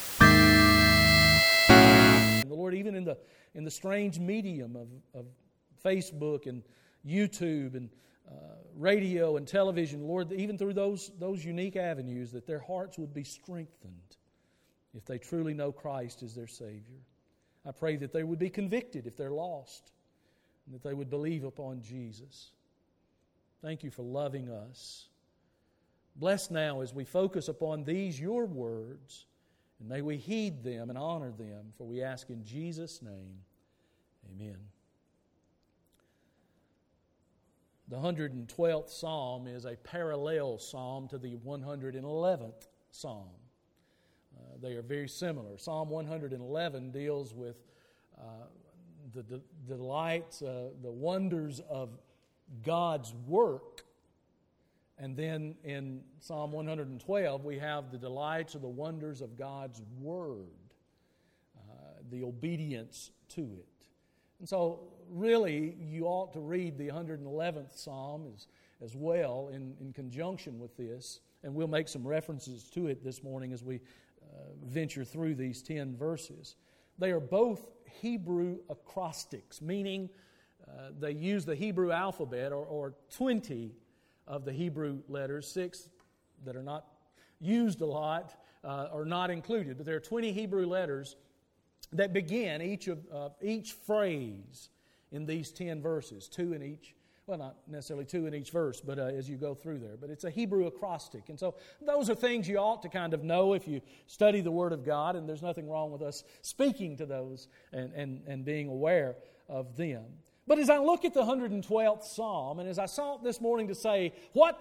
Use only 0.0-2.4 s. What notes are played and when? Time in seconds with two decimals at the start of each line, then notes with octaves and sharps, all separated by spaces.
0.21 D#2 G#2 D#3 E5 D6 G6 A6 C7
1.69 B1 A2 C#4 F#4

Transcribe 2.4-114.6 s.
And the Lord, even in the, in the strange medium of, of Facebook and YouTube and uh, radio and television, Lord, even through those, those unique avenues, that their hearts would be strengthened if they truly know Christ as their Savior. I pray that they would be convicted if they're lost and that they would believe upon Jesus. Thank you for loving us. Bless now as we focus upon these, your words, And may we heed them and honor them, for we ask in Jesus' name. Amen. The 112th Psalm is a parallel psalm to the 111th Psalm. Uh, they are very similar. Psalm 111 deals with uh, the, the, delights, uh, the wonders of God's work. And then in Psalm 112, we have the delights or the wonders of God's Word, uh, the obedience to it. And so, really, you ought to read the 111th Psalm as, as well in, in conjunction with this. And we'll make some references to it this morning as we venture through these 10 verses. They are both Hebrew acrostics, meaning uh, they use the Hebrew alphabet or, or 20 of the Hebrew letters, six that are not used a lot uh, are not included, but there are 20 Hebrew letters that begin each, of, uh, each phrase in these 10 verses, two in each well, not necessarily two in each verse, but uh, as you go through there. But it's a Hebrew acrostic. And so those are things you ought to kind of know if you study the Word of God, and there's nothing wrong with us speaking to those and, and, and being aware of them. But as I look at the 112th Psalm, and as I sought this morning to say what